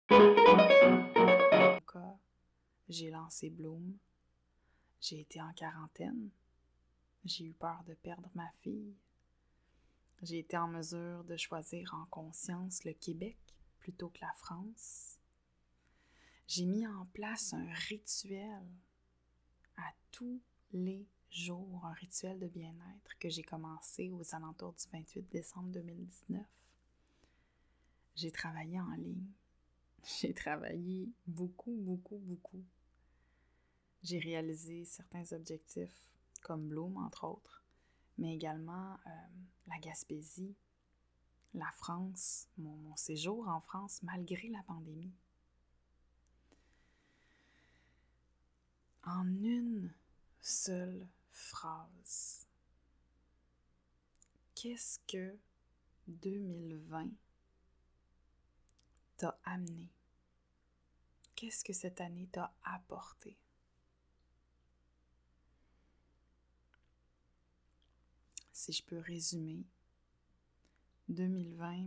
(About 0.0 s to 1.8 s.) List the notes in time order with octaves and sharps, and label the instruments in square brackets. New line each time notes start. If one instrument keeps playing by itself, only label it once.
[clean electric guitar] G#3 B4
A#2 G#4
A#4
G#2 F#3 B4
D#5
C#5
E2 B2 F#3
A#2 F#3 A#4
C#5
C#5
D#2 C#3 F#3 D#5
C#5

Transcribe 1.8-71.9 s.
cas, j'ai lancé Bloom. J'ai été en quarantaine. J'ai eu peur de perdre ma fille. J'ai été en mesure de choisir en conscience le Québec plutôt que la France. J'ai mis en place un rituel à tous les jours un rituel de bien-être que j'ai commencé aux alentours du 28 décembre 2019. J'ai travaillé en ligne. J'ai travaillé beaucoup, beaucoup, beaucoup. J'ai réalisé certains objectifs, comme Bloom, entre autres, mais également euh, la Gaspésie, la France, mon séjour en France malgré la pandémie. en une seule phrase. Qu'est-ce que 2020 t'a amené? Qu'est-ce que cette année t'a apporté? Si je peux résumer, 2020